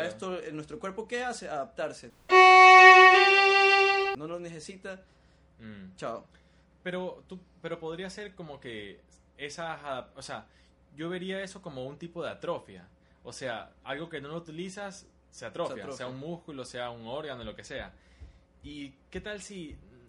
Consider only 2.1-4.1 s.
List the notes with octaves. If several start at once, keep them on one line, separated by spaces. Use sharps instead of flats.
F#4
G4